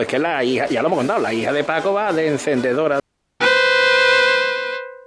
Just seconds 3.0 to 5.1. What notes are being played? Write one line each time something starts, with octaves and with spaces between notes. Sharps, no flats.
B4 C5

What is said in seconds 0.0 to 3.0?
Es que la hija, ya lo hemos contado, la hija de Paco va de encendedora